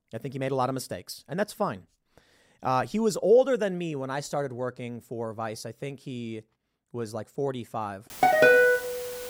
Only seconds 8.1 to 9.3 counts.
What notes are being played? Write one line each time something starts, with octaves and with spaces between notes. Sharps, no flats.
F#5
D#5
B4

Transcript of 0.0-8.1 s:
I think he made a lot of mistakes, and that's fine. Uh, he was older than me when I started working for Vice. I think he was like 45